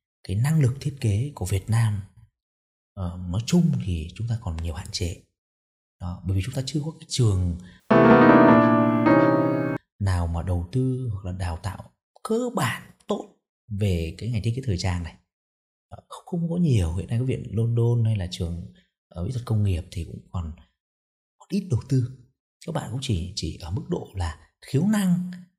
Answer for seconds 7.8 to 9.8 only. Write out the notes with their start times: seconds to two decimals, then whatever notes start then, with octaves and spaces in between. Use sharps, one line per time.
7.91 C3 E3 A3 B3
8.04 A#3
8.10 A3 B3
8.21 D#4
8.29 D4 E4
8.48 A#2 D4 E4
9.06 C3 E3 C#4 D#4